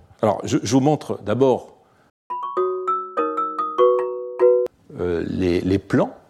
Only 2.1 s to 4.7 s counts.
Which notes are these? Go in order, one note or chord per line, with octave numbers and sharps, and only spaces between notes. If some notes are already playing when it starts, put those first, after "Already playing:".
B5
C#6
F#4 C#5 D#6
E6
D#4 A#4 C#5 D#6
E6
D#6
F#4 B4 C#6
A#5
F#4 B4 A#5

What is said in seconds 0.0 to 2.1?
alors, je, vous montre d'abord